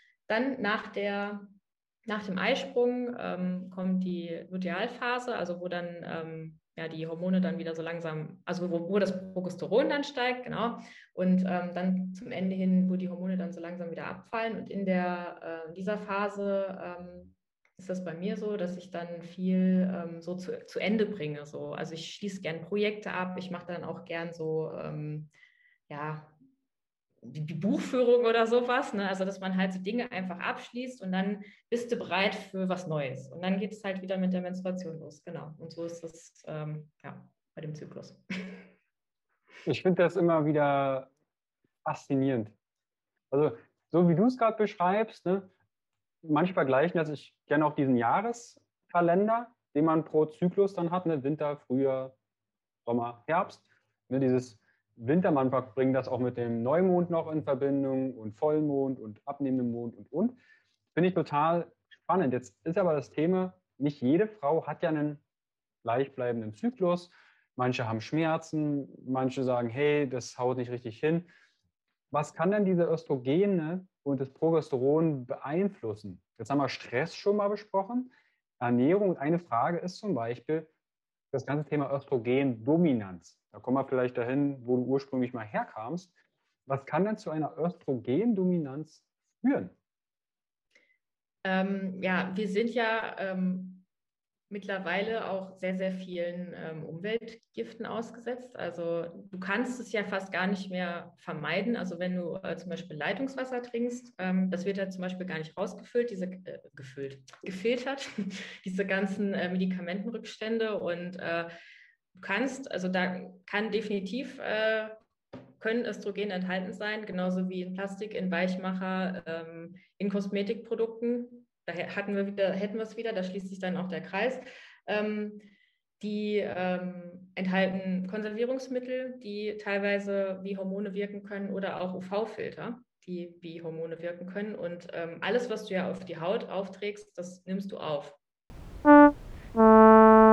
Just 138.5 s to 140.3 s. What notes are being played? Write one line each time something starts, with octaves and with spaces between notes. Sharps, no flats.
D4
A3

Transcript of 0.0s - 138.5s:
dann nach der nach dem Eisprung ähm, kommt die Lutealphase, also wo dann ähm, ja, die Hormone dann wieder so langsam, also wo, wo das Progesteron dann steigt, genau, und ähm, dann zum Ende hin, wo die Hormone dann so langsam wieder abfallen. Und in der, äh, dieser Phase ähm, ist das bei mir so, dass ich dann viel ähm, so zu, zu Ende bringe. So. Also ich schließe gern Projekte ab, ich mache dann auch gern so, ähm, ja, die Buchführung oder sowas. Ne? Also, dass man halt so Dinge einfach abschließt und dann bist du bereit für was Neues. Und dann geht es halt wieder mit der Menstruation los. Genau. Und so ist es ähm, ja, bei dem Zyklus. Ich finde das immer wieder faszinierend. Also, so wie du es gerade beschreibst, ne? manche vergleichen das, ich kenne auch diesen Jahreskalender, den man pro Zyklus dann hat, ne? Winter, Frühjahr, Sommer, Herbst. Ne? Dieses Wintermann bringt das auch mit dem Neumond noch in Verbindung und Vollmond und abnehmendem Mond und und. Finde ich total spannend. Jetzt ist aber das Thema, nicht jede Frau hat ja einen gleichbleibenden Zyklus. Manche haben Schmerzen, manche sagen, hey, das haut nicht richtig hin. Was kann denn diese Östrogene und das Progesteron beeinflussen? Jetzt haben wir Stress schon mal besprochen. Ernährung. Eine Frage ist zum Beispiel das ganze Thema Östrogendominanz. Da kommen wir vielleicht dahin, wo du ursprünglich mal herkamst. Was kann denn zu einer Östrogendominanz führen? Ähm, ja, wir sind ja ähm, mittlerweile auch sehr, sehr vielen ähm, Umweltgiften ausgesetzt. Also du kannst es ja fast gar nicht mehr vermeiden. Also wenn du äh, zum Beispiel Leitungswasser trinkst, ähm, das wird ja zum Beispiel gar nicht rausgefüllt, diese äh, gefüllt, gefiltert, diese ganzen äh, Medikamentenrückstände und äh, Du kannst, also da kann definitiv, äh, können Östrogen enthalten sein, genauso wie in Plastik, in Weichmacher, ähm, in Kosmetikprodukten. Da hatten wir wieder, hätten wir es wieder, da schließt sich dann auch der Kreis. Ähm, die ähm, enthalten Konservierungsmittel, die teilweise wie Hormone wirken können oder auch UV-Filter, die wie Hormone wirken können. Und ähm, alles, was du ja auf die Haut aufträgst, das nimmst du auf.